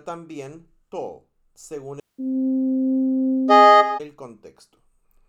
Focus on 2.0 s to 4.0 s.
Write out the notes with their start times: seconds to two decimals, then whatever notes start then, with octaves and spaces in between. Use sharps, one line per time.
2.19 C4
3.49 G#4 D#5